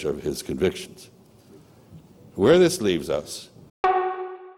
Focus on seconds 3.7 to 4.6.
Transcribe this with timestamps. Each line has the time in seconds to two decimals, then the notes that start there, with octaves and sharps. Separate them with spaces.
3.84 F#4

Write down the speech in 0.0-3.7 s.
of his convictions. Where this leaves us